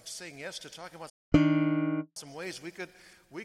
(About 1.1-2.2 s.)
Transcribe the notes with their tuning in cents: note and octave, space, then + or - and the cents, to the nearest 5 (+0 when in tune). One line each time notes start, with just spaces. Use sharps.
D#3 +10 D4 +0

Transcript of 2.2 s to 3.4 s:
some ways we could, we